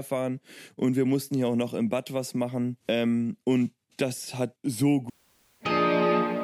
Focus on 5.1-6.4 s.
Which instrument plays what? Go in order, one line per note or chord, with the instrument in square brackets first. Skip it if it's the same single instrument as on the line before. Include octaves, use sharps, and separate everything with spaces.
[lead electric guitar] F3 [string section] A#3 D4 D#4 [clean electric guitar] G#4 [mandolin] D#5